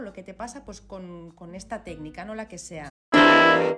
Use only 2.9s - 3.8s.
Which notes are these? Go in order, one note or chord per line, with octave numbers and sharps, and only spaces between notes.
E2 G2 A#3 D4 E4 C5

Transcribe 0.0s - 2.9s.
Lo que te pasa, pues con, con, esta técnica, no la que sea.